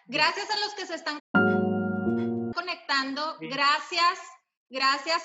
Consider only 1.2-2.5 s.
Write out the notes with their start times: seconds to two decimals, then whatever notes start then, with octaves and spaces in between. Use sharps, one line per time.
1.34 G#2 F#3 A#3 F6
2.05 A#2 F#3 A#3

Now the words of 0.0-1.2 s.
Gracias a los que se están